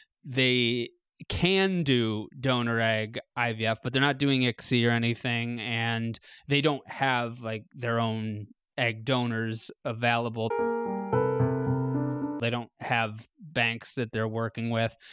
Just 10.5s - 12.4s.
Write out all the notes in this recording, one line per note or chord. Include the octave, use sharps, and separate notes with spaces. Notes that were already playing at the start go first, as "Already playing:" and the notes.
Already playing: G#4 A#4
A#3
G3
C3 A4 B4
C3
C3
D4
D4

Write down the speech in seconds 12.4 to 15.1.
They don't have banks that they're working with,